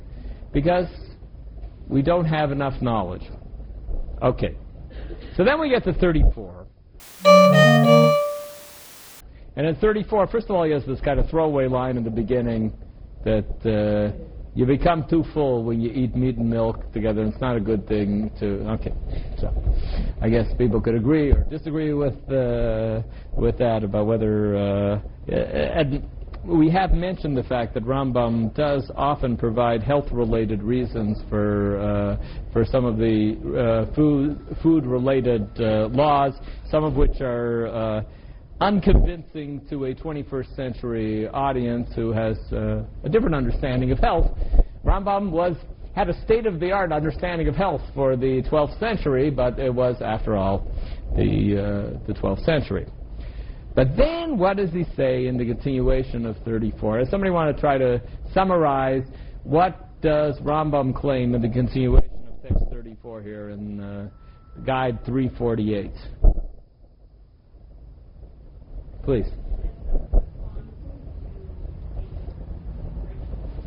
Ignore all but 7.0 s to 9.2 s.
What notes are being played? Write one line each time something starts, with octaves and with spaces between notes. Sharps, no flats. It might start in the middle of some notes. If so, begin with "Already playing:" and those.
F#3 D5
D3
D#5
A#3
D#3 D5